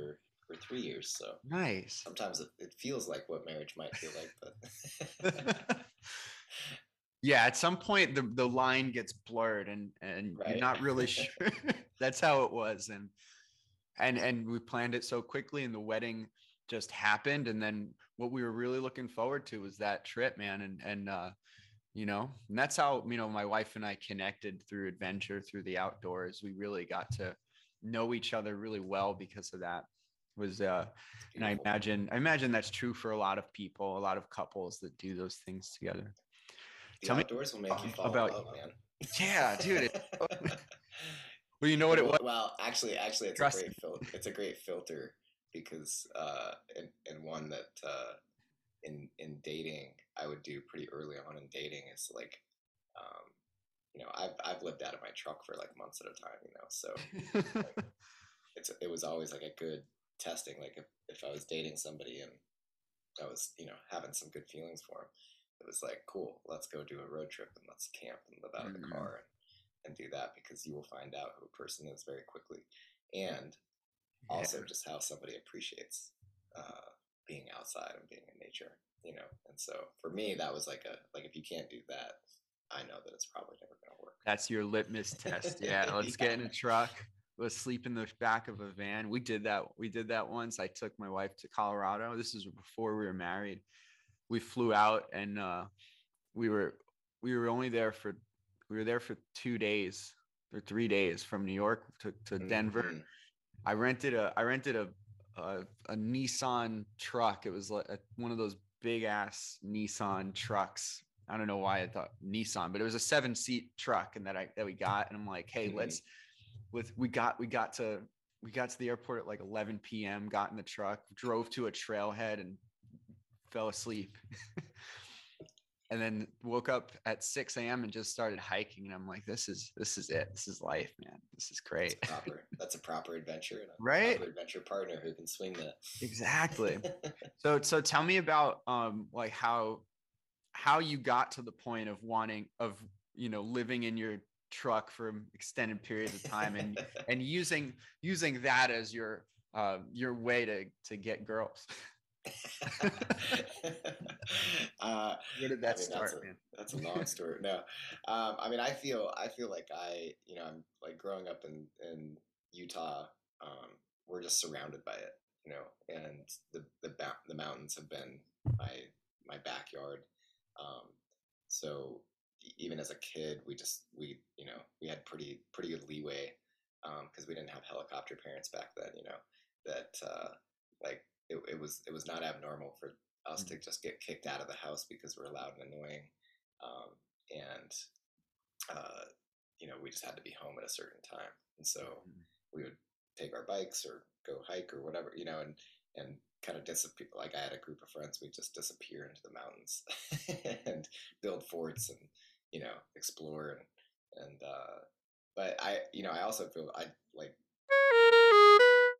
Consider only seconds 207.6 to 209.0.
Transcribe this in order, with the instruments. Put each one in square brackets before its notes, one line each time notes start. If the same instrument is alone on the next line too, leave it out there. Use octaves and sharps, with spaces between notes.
[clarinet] C#5
A#4
A#4
G#4
B4